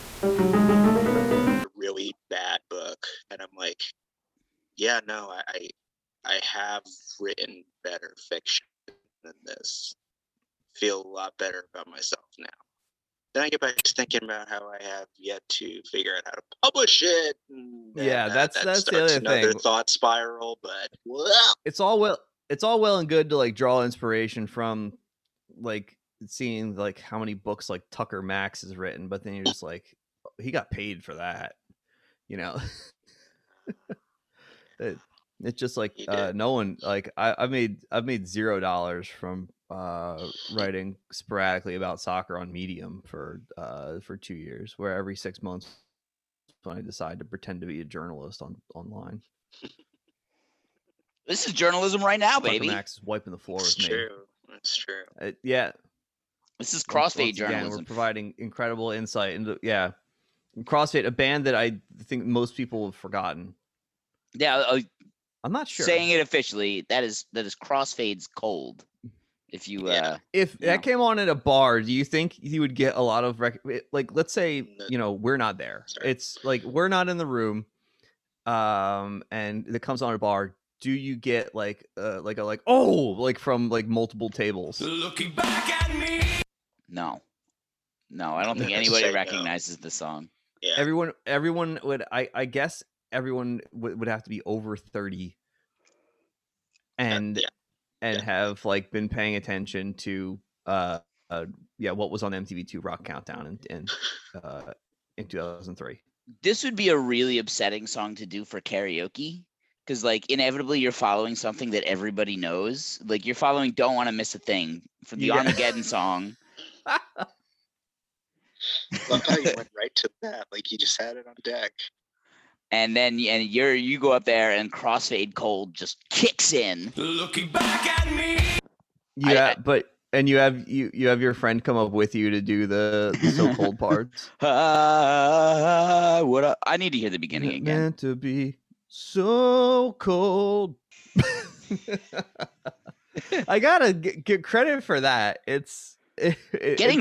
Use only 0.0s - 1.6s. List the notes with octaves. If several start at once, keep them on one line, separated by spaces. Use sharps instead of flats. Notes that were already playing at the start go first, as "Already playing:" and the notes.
G3
F#3
G#3
G#3
A3
A#3
B3
A#3
B3
C4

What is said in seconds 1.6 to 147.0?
a really bad book, and I'm like, yeah, no, I, I, I have written better fiction than this. Feel a lot better about myself now. Then I get back to thinking about how I have yet to figure out how to publish it. Yeah, that- that's- that that's the other another thing. thought spiral. But well, it's all well it's all well and good to like draw inspiration from like seeing like how many books like Tucker Max has written, but then you're just like, he got paid for that, you know. it, it's just like uh, no one like I, I've made I've made zero dollars from uh writing sporadically about soccer on Medium for uh for two years, where every six months when I decide to pretend to be a journalist on online. This is journalism right now, Tucker baby. Max is wiping the floor with me. true. It's true. Uh, yeah, This is crossfade once again, journalism. we're providing incredible insight into yeah, CrossFit, a band that I think most people have forgotten. yeah, uh, I'm not sure saying it officially, that is that is crossfade's cold. If you Yeah. uh if Yeah. that came on at a bar. Do you think you would get a lot of rec- like? Let's say you know we're not there. Sorry. It's like we're not in the room, um, and it comes on a bar. Do you get like uh like a like oh like from like multiple tables? Looking back at me. no. No, I don't think Say anybody no. recognizes the song. Yeah. everyone everyone would i i guess everyone would, would have to be over 30 and yeah, and yeah. have like been paying attention to uh uh yeah what was on mtv2 rock countdown in in uh in 2003 This would be a really upsetting song to do for karaoke. Because like inevitably you're following something that everybody knows. Like you're following Don't Wanna Miss a Thing from the Yeah. Armageddon song. Love how you went right to that. Like you just had it on deck. And then and you're you go up there and crossfade cold just kicks in. Looking back at me. yeah I- but and you have you you have your friend come up with you to do the, the so cold parts Ah, what a- I need to hear the beginning Not again. meant to be so cold. I gotta g- get credit for that. It's it, it- Getting